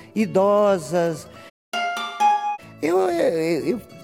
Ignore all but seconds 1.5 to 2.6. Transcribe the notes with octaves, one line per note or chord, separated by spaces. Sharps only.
F5
D6
G#5